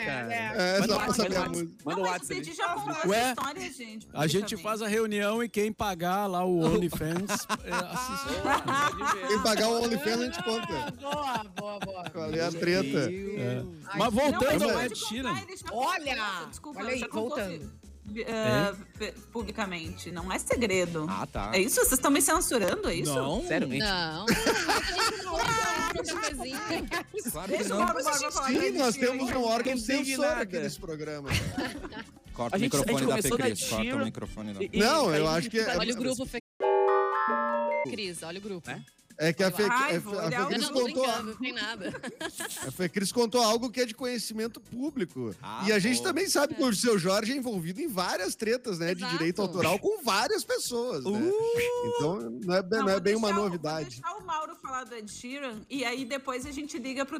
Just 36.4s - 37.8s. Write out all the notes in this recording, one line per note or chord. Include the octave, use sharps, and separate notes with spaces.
G4 B4 C#5 D#5 G#5 A5
C6 D6 D#6 F#6 A#6
A5 C6 D6 E6 G#6 A6
A#3 A4 D5
D5 A#5
C5 C7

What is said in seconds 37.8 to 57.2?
Cris, olha o grupo. É? É que a Fê, Ai, a a olhar Fê o- Eu Cris não tô contou, não nada. a Fê Cris contou algo que é de conhecimento público. Ah, e a gente bom. também sabe que o seu Jorge é envolvido em várias tretas, né? De Exato. direito autoral com várias pessoas, né? Uh! Então, não é, bem- não vou é bem uma o- novidade. Vou deixar o Mauro falar do Ed Sheeran e aí depois a gente liga pro